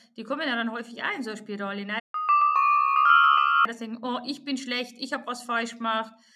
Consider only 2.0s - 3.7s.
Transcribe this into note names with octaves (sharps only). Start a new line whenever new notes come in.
D#6
D6
D6
C#6
D#6
F6
E6
E6
D6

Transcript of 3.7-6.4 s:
Dass denken, oh, ich bin schlecht, ich habe was falsch gemacht,